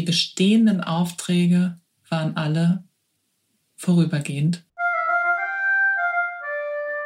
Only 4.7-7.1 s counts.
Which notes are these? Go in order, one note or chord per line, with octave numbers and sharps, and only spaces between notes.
F5
E5
F5
F5
G5
F5
F5
D5
D5